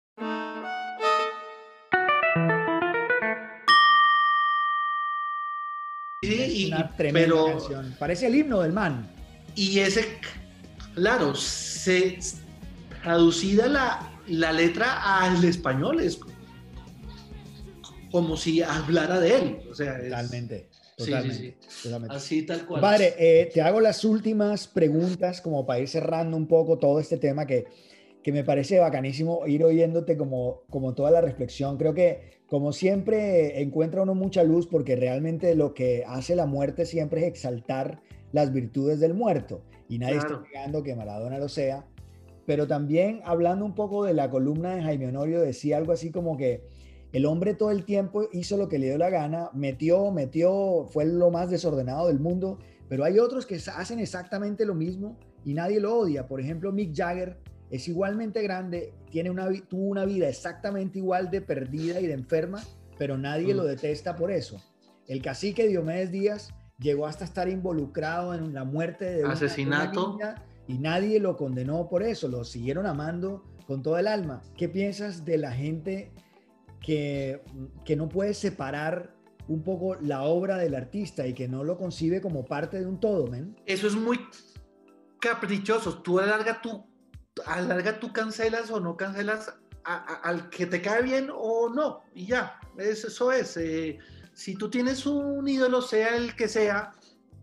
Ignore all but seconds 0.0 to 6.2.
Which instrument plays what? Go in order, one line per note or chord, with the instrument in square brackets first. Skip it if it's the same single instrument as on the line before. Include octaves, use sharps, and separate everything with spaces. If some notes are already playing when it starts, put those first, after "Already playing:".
[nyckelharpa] A3 D#4
F#5
A4 D#5
[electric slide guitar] F#4
D5
E5
E3
A4
E4
F4
A#4
B4
A3
[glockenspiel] D6 A#6 G7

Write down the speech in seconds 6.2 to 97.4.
sí, Es y- una tremenda pero canción. Parece el himno del man. y ese, claro, se traducida la, la letra al español es como si hablara de él, o sea, es Totalmente, Sí, sí, totalmente. totalmente. así tal cual. Padre, eh, te hago las últimas preguntas como para ir cerrando un poco todo este tema que, que me parece bacanísimo ir oyéndote como, como toda la reflexión. Creo que como siempre encuentra uno mucha luz porque realmente lo que hace la muerte siempre es exaltar las virtudes del muerto y nadie Claro. está negando que Maradona lo sea. Pero también hablando un poco de la columna de Jaime Honorio decía algo así como que el hombre todo el tiempo hizo lo que le dio la gana, metió, metió, fue lo más desordenado del mundo, pero hay otros que hacen exactamente lo mismo y nadie lo odia. Por ejemplo, Mick Jagger es igualmente grande, tiene una, tuvo una vida exactamente igual de perdida y de enferma, pero nadie Mm. lo detesta por eso. El cacique Diomedes Díaz llegó hasta estar involucrado en la muerte de una- Asesinato. niña y nadie lo condenó por eso, lo siguieron amando con todo el alma. ¿Qué piensas de la gente que, que no puede separar un poco la obra del artista y que no lo concibe como parte de un todo, men? Eso es muy caprichoso. Tú alarga tú, alarga tú cancelas o no cancelas a- a- al que te cae bien o no. Y ya, es- eso es. eh, si tú tienes un ídolo, sea el que sea,